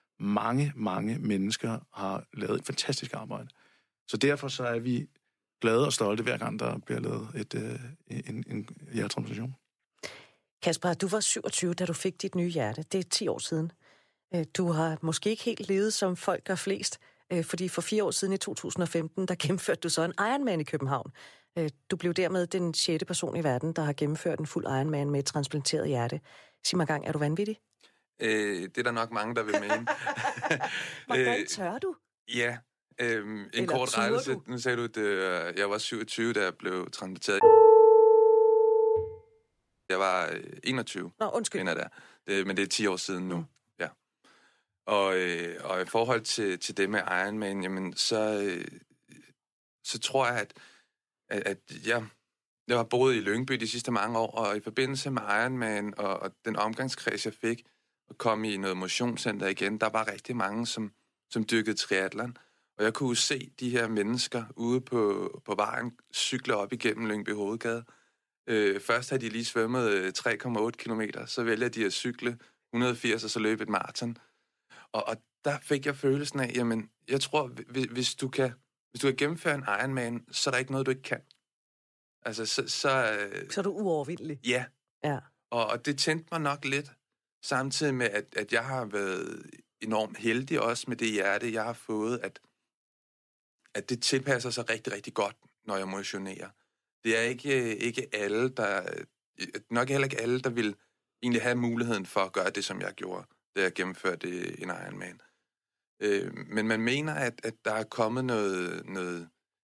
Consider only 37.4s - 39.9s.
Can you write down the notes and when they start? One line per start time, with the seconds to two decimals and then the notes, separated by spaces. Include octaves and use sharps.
37.41 A4 A#4 A5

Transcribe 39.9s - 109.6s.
Jeg var øh, 21. Nå, undskyld. Der. Det, men det er 10 år siden nu. Mm. Ja. Og, øh, og i forhold til, til det med Ironman, jamen, så, øh, så tror jeg, at, at, at jeg, jeg har boet i Lyngby de sidste mange år, og i forbindelse med Ironman og, og den omgangskreds, jeg fik, at komme i noget motionscenter igen, der var rigtig mange, som, som dyrkede triathlon. Og jeg kunne se de her mennesker ude på, på vejen cykle op igennem Lyngby Hovedgade. Øh, først har de lige svømmet øh, 3,8 km, så vælger de at cykle 180 og så løbe et maraton. Og, og der fik jeg følelsen af, jamen, jeg tror, hvis, hvis du kan hvis du kan gennemføre en Ironman, så er der ikke noget, du ikke kan. Altså, så... Så, øh, så er du uovervindelig? Ja. ja. Og, og det tændte mig nok lidt, samtidig med, at, at jeg har været enormt heldig også med det hjerte, jeg har fået, at, at det tilpasser sig rigtig, rigtig godt, når jeg motionerer. Det er ikke, ikke alle, der... Nok heller ikke alle, der vil egentlig have muligheden for at gøre det, som jeg gjorde, da jeg gennemførte en Ironman. Øh, men man mener, at, at der er kommet noget, noget